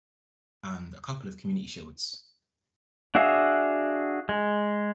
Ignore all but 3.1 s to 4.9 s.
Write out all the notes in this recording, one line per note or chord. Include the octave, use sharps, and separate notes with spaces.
D4 F#4 G#4 E5 F5
G#3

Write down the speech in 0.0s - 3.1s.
and a couple of Community Shields.